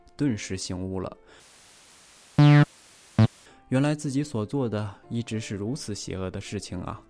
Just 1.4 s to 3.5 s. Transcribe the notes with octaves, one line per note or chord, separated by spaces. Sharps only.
D3
A2